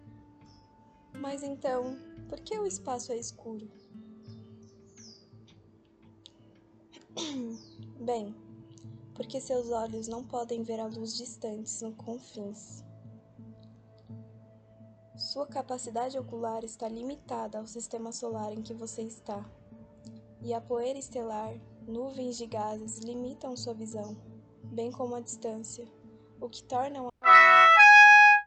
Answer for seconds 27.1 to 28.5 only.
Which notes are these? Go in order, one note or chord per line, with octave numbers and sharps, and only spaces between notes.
B3 F#4 E5
G#5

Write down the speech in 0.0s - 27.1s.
Mas então, por que o espaço é escuro? Bem, porque seus olhos não podem ver a luz distantes no confins. Sua capacidade ocular está limitada ao sistema solar em que você está, e a poeira estelar, nuvens de gases limitam sua visão, bem como a distância, o que tornam